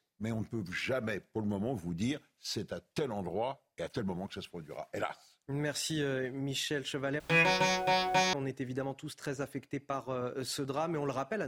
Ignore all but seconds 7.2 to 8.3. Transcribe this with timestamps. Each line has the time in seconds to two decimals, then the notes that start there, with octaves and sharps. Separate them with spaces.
7.30 E3
7.45 F#3
7.60 F#3
7.87 F#3
8.14 F#3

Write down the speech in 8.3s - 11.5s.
On est évidemment tous très affectés par euh, ce drame et on le rappelle à